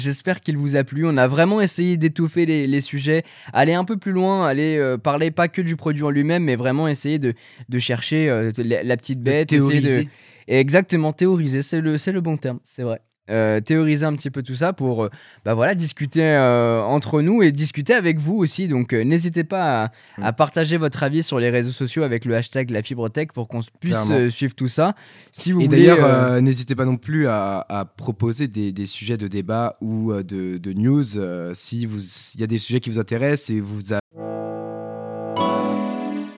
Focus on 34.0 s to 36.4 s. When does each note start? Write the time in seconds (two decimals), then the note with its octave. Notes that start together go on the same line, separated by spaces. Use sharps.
34.14 A2 E3
35.37 F#3 G#3 B3 D4 E4 B5 C#6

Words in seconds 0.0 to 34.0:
J'espère qu'il vous a plu. On a vraiment essayé d'étouffer les, les sujets, aller un peu plus loin, aller euh, parler pas que du produit en lui-même, mais vraiment essayer de, de chercher euh, la, la petite bête, de, théoriser. exactement, théoriser, c'est le, c'est le bon terme, c'est vrai. Euh, théoriser un petit peu tout ça pour euh, bah voilà, discuter euh, entre nous et discuter avec vous aussi. Donc n'hésitez pas à, à partager votre avis sur les réseaux sociaux avec le hashtag la fibrotech pour qu'on puisse suivre tout ça. Si vous Et d'ailleurs, n'hésitez pas non plus à, à proposer des, des sujets de débat ou de, de news. si vous, il y a des sujets qui vous intéressent et vous,